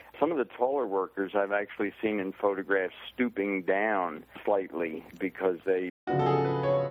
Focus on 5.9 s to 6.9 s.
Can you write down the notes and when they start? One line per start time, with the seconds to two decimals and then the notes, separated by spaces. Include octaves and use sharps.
6.07 C#3 F3 B3 D4 F#4
6.19 A4
6.26 G#4
6.45 B4
6.63 C#5